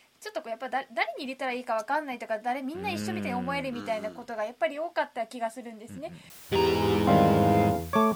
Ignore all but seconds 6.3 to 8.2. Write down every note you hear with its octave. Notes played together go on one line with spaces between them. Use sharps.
E2 G#2 G4 A#5
D#3 G3 C4 F5
A3 C#5 D6